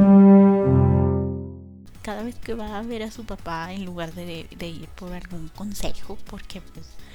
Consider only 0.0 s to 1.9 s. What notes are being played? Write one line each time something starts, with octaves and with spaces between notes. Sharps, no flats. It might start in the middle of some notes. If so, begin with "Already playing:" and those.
Already playing: G3
F2 C3